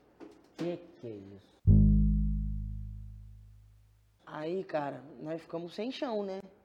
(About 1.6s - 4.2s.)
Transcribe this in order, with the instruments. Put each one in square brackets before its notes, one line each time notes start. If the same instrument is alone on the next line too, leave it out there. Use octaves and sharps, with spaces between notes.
[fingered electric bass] G#1 G#2